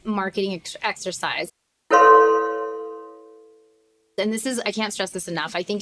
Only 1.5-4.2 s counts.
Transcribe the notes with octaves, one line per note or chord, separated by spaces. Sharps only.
E4 A4 B4 C#5 F5 C6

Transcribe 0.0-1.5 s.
marketing ex- exercise,